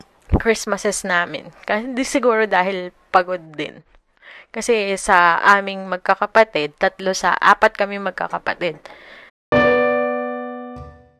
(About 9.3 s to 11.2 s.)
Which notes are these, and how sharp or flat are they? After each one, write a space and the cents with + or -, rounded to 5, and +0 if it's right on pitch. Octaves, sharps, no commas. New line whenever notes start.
B3 +0 D5 +0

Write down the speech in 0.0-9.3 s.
Christmases namin. Kasi di siguro dahil pagod din. Kasi sa aming magkakapatid, tatlo sa, apat kami magkakapatid.